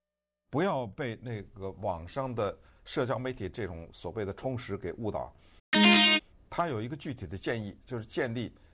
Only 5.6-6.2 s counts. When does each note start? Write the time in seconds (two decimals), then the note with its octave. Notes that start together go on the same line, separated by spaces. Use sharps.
5.74 G#3 D#4
5.85 F4
5.94 D#4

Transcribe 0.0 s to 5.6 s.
不要被那个网上的社交媒体这种所谓的充实给误导。